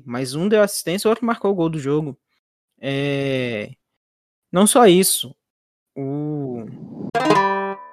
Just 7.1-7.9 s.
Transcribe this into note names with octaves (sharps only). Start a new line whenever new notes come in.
A#3
C4
D#4
G#3
G3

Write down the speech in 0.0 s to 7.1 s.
Mas um deu assistência, o outro marcou o gol do jogo. É... Não só isso. O